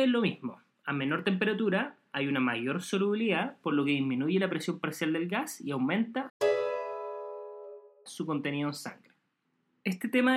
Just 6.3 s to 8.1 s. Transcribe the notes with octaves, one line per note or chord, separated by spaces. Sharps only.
G#4 B4 D5 E5